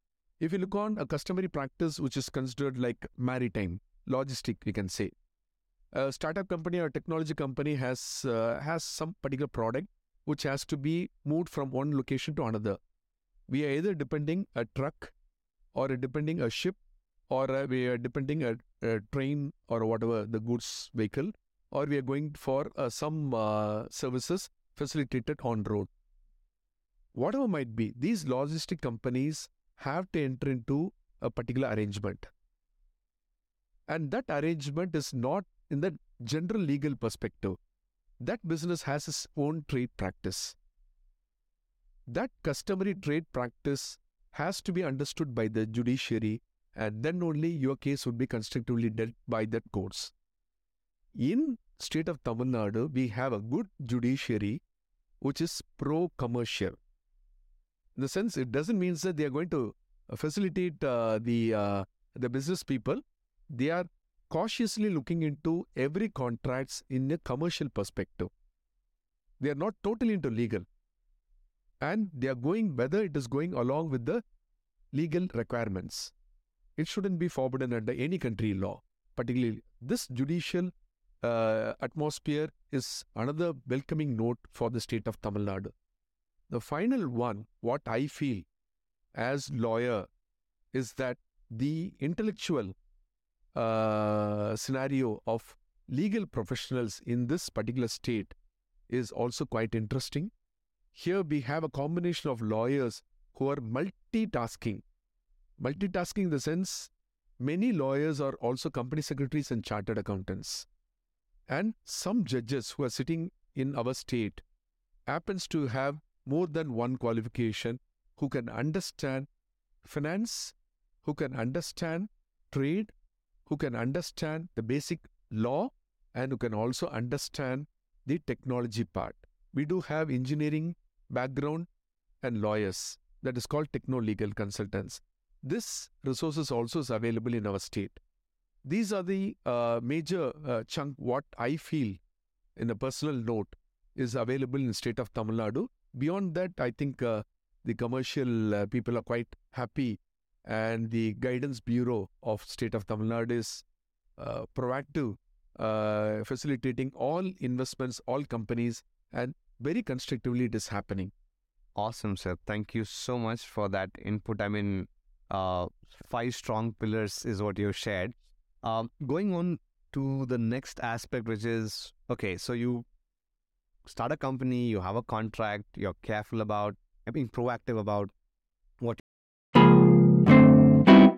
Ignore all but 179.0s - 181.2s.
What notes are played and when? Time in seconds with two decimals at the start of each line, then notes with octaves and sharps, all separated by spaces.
179.55 C#2 F3 A#3 F4 G#4 B5
180.26 F#2 D3 A3 C4
180.87 G3 B3 C4 D#4 E4 F#4